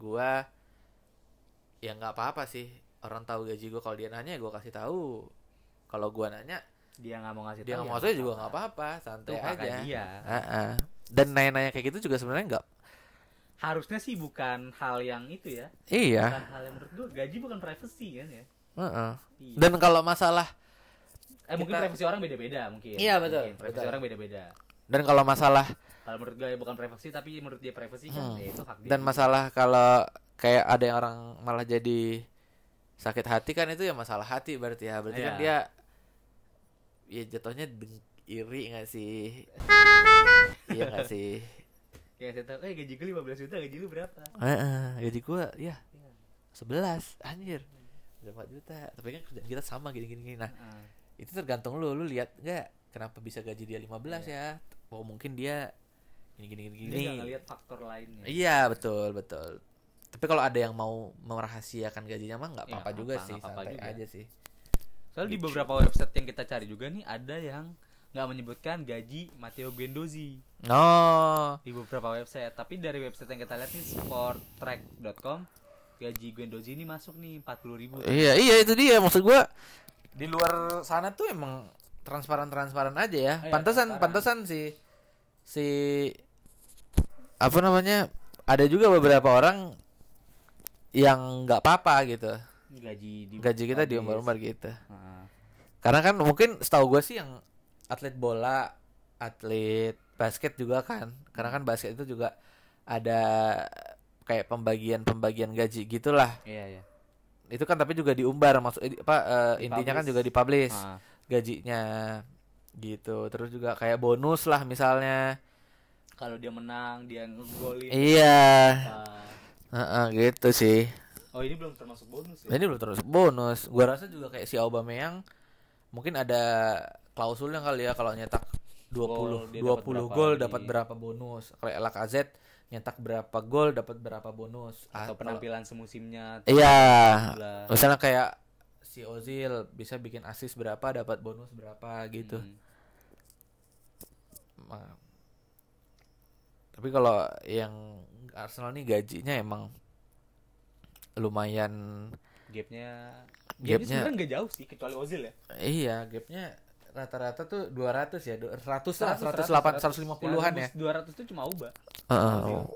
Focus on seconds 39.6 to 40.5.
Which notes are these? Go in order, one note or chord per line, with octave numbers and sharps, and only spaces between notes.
G#4
G#4
A4
B4